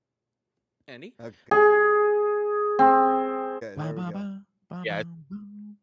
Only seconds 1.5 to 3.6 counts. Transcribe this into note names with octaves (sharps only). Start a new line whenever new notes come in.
G#4
C4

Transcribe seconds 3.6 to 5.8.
there we go. Yeah.